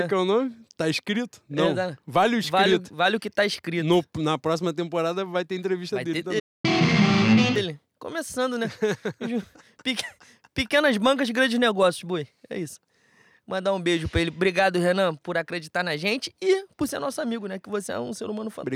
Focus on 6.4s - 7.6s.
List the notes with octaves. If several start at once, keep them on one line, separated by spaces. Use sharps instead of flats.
E4 F#4
E2 A#3
G#2 G4
A2
B3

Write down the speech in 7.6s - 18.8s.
dele. Começando, né? Pequenas bancas, grandes negócios, boi. É isso. Mandar um beijo pra ele. Obrigado, Renan, por acreditar na gente e por ser nosso amigo, né? Que você é um ser humano fantástico.